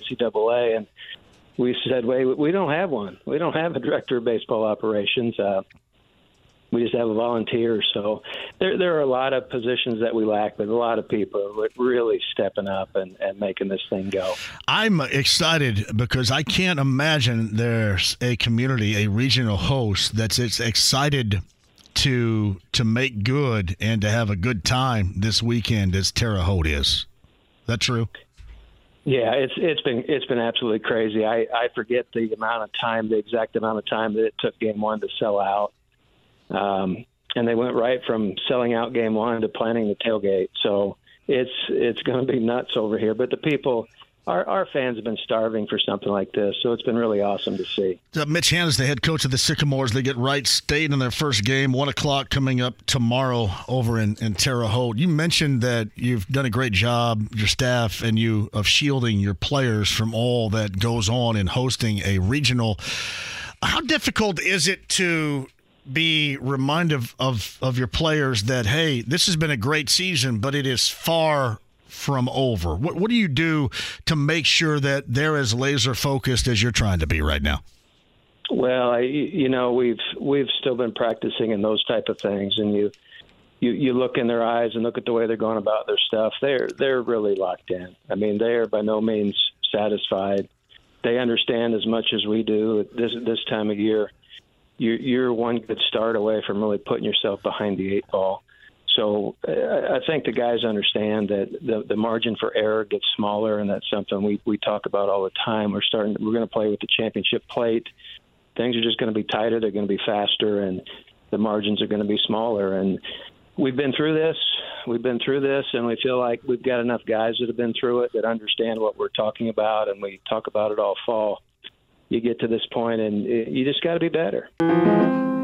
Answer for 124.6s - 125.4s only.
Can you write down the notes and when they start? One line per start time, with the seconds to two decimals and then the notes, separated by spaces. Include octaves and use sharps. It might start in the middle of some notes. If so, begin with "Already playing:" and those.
Already playing: E3
124.69 F3
124.85 G#3
125.00 C4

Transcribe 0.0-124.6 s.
NCAA. And we said, "Wait, we don't have one. We don't have a director of baseball operations. Uh, we just have a volunteer." So there there are a lot of positions that we lack, but a lot of people are really stepping up and, and making this thing go. I'm excited because I can't imagine there's a community, a regional host that's it's excited to to make good and to have a good time this weekend as Terre Haute is. That true? Yeah, it's it's been it's been absolutely crazy. I I forget the amount of time, the exact amount of time that it took Game One to sell out, um, and they went right from selling out Game One to planning the tailgate. So it's it's going to be nuts over here. But the people, our, our fans have been starving for something like this, so it's been really awesome to see. Uh, Mitch is the head coach of the Sycamores. They get Wright State in their first game, one o'clock coming up tomorrow over in, in Terre Haute. You mentioned that you've done a great job, your staff and you, of shielding your players from all that goes on in hosting a regional. How difficult is it to be reminded of, of, of your players that, hey, this has been a great season, but it is far from over? What what do you do to make sure that they're as laser focused as you're trying to be right now? Well, I, you know, we've we've still been practicing in those type of things, and you you you look in their eyes and look at the way they're going about their stuff. They're they're really locked in. I mean, they are by no means satisfied. They understand as much as we do at this this time of year. You, you're one good start away from really putting yourself behind the eight ball. So uh, I think the guys understand that the, the margin for error gets smaller, and that's something we, we talk about all the time. We're starting. We're going to play with the championship plate. Things are just going to be tighter. They're going to be faster, and the margins are going to be smaller. And we've been through this. We've been through this, and we feel like we've got enough guys that have been through it that understand what we're talking about, and we talk about it all fall. You get to this point, and you just got to be better.